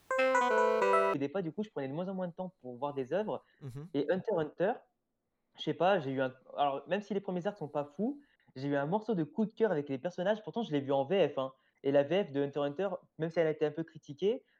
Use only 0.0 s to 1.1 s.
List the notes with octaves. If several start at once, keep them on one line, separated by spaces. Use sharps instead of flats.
C5
C4
B4
B3
A3
B4
G3 B4
E5